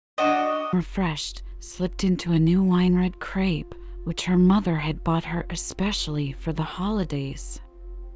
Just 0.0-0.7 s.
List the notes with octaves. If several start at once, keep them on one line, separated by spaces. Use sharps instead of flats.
D4 F#4 D#5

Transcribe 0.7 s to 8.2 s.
refreshed, slipped into a new wine red crepe which her mother had bought her especially for the holidays.